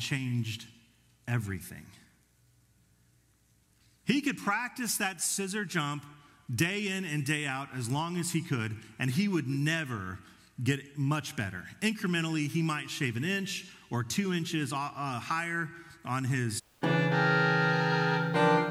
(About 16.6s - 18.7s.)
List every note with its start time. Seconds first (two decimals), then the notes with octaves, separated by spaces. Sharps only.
16.83 C#3 E3 D4
17.12 G#4 A#4 G5 A5
18.34 F3 D4 A#4 G5 C6